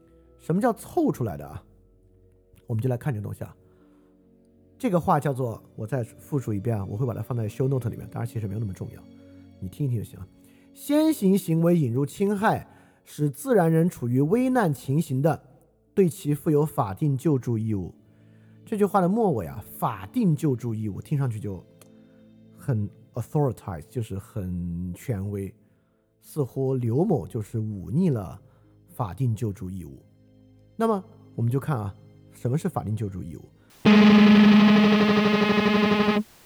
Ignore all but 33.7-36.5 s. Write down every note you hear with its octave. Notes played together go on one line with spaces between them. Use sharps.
G#3 A3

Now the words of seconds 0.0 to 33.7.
什么叫凑出来的啊？我们就来看这个东西啊。这个话叫做，我再复述一遍啊，我会把它放在 show note 里面，当然其实没有那么重要，你听一听就行了。先行行为引入侵害，使自然人处于危难情形的，对其负有法定救助义务。这句话的末尾啊，法定救助义务听上去就 很 authorized，就是很权威，似乎刘某就是忤逆了法定救助义务。那么我们就看啊，什么是法定救助义务？